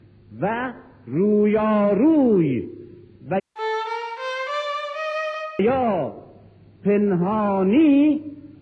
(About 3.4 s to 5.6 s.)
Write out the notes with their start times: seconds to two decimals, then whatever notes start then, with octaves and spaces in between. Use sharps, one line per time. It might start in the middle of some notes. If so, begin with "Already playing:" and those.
3.57 A4
3.88 A#4
4.19 C5
4.49 D5
4.95 D#5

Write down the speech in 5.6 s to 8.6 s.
یا پنهانی